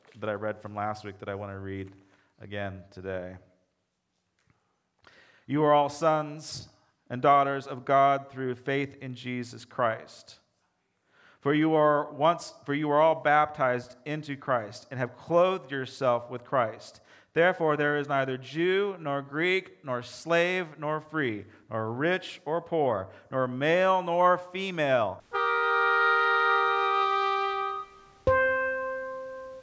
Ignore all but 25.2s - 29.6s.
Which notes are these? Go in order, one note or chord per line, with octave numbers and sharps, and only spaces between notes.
G4 A#4 D#6
C5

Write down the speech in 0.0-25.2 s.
that I read from last week that I want to read again today. You are all sons and daughters of God through faith in Jesus Christ. For you are once for you are all baptized into Christ and have clothed yourself with Christ. Therefore there is neither Jew nor Greek nor slave nor free nor rich or poor nor male nor female.